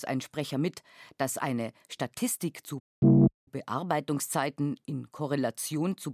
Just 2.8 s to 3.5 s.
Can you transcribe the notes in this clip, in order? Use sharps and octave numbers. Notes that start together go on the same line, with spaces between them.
C#3 G3 A#3 E4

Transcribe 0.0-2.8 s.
ein Sprecher mit, dass eine Statistik zu